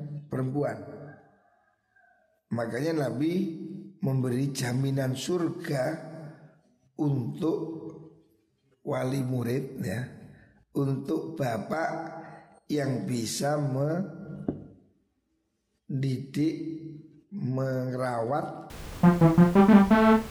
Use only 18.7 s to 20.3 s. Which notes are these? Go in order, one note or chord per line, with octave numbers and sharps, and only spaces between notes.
F3
E3
F3
G3
A3
G3
A3